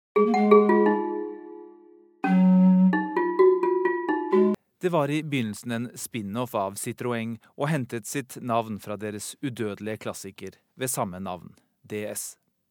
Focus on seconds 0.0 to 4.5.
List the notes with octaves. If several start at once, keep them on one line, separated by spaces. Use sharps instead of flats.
G#3 G#4
A#3
G#3 F#5
G#4
F4
D#4
F#3 C#4
D#4
F4
F#4
F4
F4
D#4
G#3 F#4